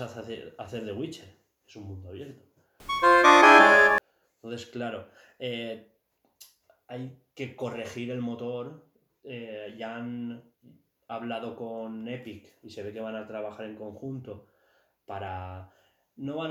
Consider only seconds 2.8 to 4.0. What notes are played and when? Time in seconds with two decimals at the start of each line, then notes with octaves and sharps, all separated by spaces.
2.89 C#6
3.03 F4 C5
3.24 D4 F4 D#5 C#6 D6
3.42 D4 E4 G#4 G5 G#5
3.59 G#3 C#5 D5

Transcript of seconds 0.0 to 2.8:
a hacer, hacer The Witcher. Es un mundo abierto.